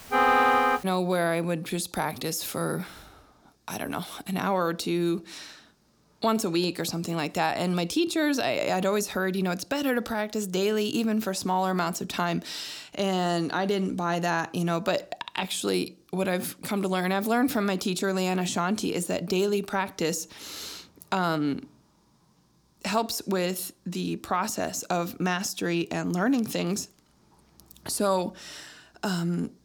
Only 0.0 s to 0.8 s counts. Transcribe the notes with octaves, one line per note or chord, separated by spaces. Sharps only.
B3 C4 G#4 G5